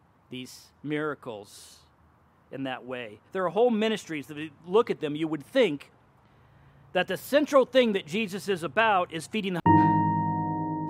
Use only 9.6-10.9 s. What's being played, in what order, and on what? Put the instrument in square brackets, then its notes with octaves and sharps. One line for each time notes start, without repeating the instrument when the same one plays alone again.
[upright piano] G#1 G#2 E3 [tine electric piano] A#5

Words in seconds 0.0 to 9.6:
these miracles in that way. There are whole ministries that, look at them, you would think that the central thing that Jesus is about is feeding the